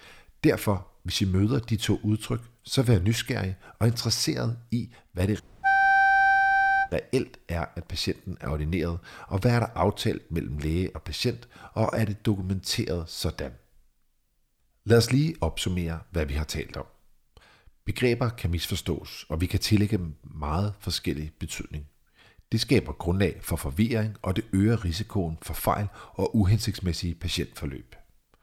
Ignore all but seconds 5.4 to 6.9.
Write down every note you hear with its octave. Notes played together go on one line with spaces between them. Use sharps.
G5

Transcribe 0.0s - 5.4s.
Derfor, hvis I møder de to udtryk, så vær nysgerrig og interesseret i, hvad det